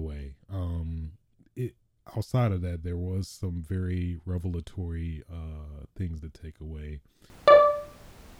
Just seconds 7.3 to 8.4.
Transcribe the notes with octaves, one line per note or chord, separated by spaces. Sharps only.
D5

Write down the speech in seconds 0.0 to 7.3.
way, um, it outside of that, there was some very revelatory uh, things to take away,